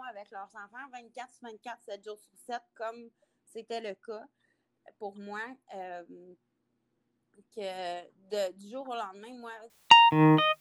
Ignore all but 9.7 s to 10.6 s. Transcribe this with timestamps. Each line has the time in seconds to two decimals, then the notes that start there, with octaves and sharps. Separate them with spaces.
9.91 A#5
10.12 D#3
10.38 D#5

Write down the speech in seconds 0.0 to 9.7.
avec leurs enfants 24 sur 24, 7 jours sur 7, comme c'était le cas pour moi, euh, que du jour au lendemain, moi,